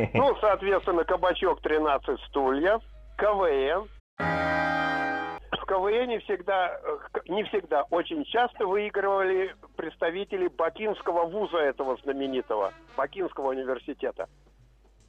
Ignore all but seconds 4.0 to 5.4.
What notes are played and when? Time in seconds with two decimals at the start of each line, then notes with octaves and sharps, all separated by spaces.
4.20 E2 C#4 D#4 D#5 F5 G5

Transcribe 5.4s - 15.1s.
В КВН всегда, э, не всегда, очень часто выигрывали представители Бакинского вуза этого знаменитого, Бакинского университета.